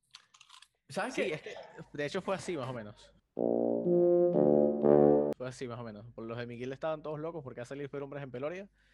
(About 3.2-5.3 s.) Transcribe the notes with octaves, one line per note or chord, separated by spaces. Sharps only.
A#1
F3
D2
D2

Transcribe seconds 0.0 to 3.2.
¿Sabes Sí, qué? es que, de hecho fue así más o menos.